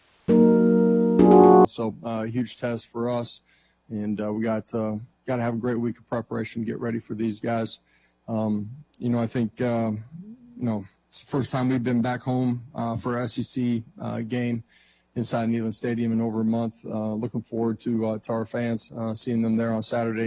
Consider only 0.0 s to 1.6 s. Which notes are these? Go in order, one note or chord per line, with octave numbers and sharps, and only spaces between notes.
F#3 A#3 D#4 A#4
F#3 B3 D4 F4 G#4
F#4
F4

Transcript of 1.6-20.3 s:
So, uh, huge test for us, and uh, we got uh, got to have a great week of preparation to get ready for these guys. Um, you know, I think uh, you know it's the first time we've been back home uh, for SEC uh, game inside Neyland Stadium in over a month. Uh, looking forward to uh, to our fans uh, seeing them there on Saturday.